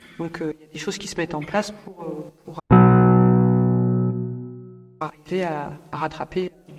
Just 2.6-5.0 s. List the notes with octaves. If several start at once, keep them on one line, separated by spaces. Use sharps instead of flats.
B2 F#3